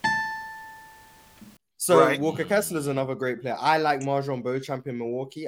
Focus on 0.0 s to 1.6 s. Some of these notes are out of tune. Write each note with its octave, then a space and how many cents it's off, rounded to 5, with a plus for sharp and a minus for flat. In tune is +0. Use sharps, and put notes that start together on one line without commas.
A5 +5